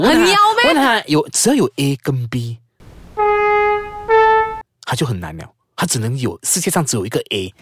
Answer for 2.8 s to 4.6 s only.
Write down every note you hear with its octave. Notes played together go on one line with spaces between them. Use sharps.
G#4
A4